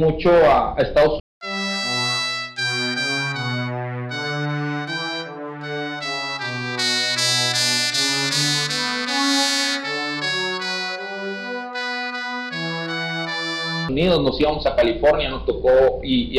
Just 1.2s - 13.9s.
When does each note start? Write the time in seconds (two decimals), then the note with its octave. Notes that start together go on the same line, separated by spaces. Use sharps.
1.42 G3 E5
1.82 B2
2.57 B2 G5
2.96 C#3 G5
3.34 B2 F#5
4.10 D3 F#5
4.48 F#5
4.86 E3 G5
5.25 D3
5.63 F#5
6.01 C#3 E5
6.39 B2 G4
6.77 F#4
7.16 E4
7.53 D4
7.92 C#3 D4
8.30 D3 B3
8.69 A3 B3
9.06 B3 C#4
9.44 C#4
9.83 D3 A4
10.21 F#3 C#5
10.59 F#3 B4
10.97 G3 B4
11.35 B3
11.74 B4
12.12 B4
12.51 E3 C#5
12.88 F#5
13.27 D5